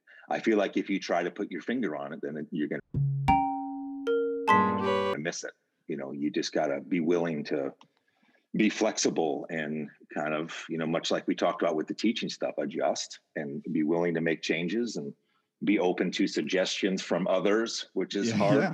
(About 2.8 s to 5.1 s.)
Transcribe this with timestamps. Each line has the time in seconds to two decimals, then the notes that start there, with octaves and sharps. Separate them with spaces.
2.94 C#3
3.28 C#4 G5 A#5
4.07 A#4
4.48 G2 A#2 G#3 A5 C6 B6
4.80 G4 B4 C#5